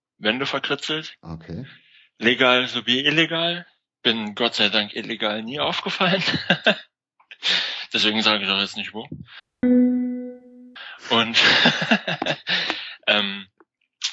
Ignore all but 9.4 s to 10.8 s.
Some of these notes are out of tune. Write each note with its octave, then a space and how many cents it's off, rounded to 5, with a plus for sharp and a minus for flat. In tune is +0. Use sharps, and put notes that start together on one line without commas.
B3 +10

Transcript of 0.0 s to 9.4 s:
Wände verkritzelt. Okay. Legal sowie illegal. Bin Gott sei Dank illegal nie aufgefallen. Deswegen sage ich auch jetzt nicht wo.